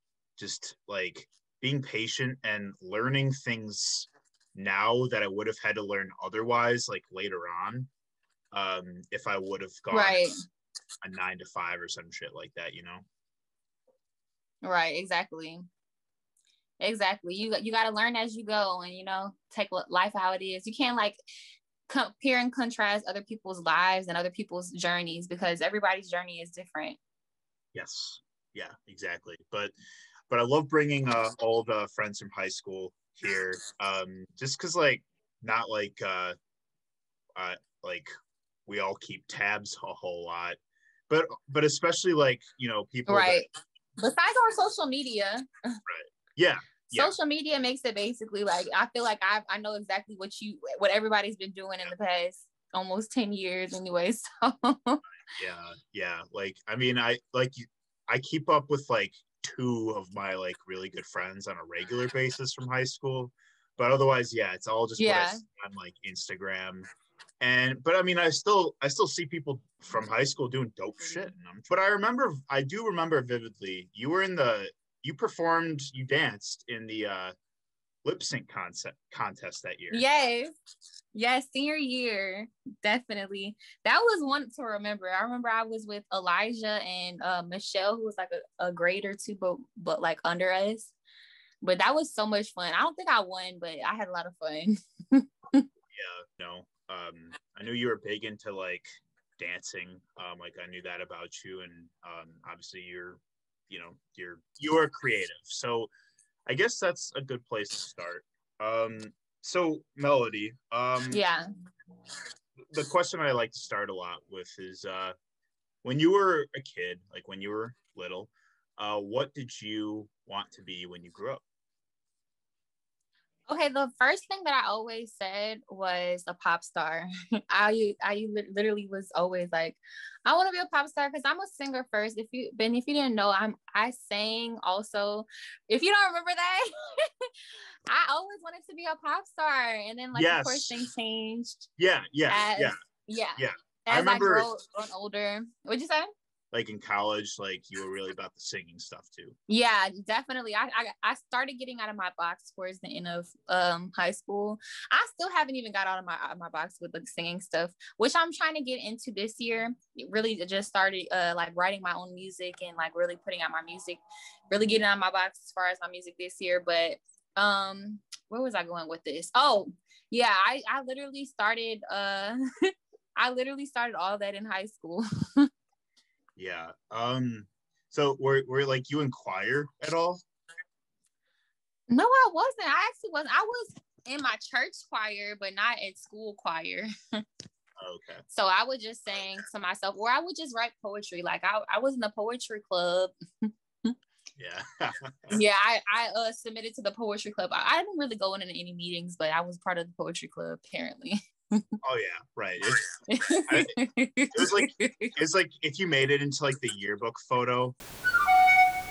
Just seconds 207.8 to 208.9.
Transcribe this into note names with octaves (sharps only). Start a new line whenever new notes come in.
F#6
F6
D6
F#5